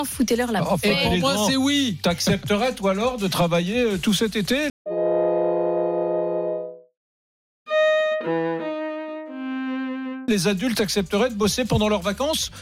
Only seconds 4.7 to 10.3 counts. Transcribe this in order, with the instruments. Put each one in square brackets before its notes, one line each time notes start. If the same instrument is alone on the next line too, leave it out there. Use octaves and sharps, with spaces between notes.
[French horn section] F3 F4 G#4 B4 D#5
[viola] D#5
E3
D#4
C4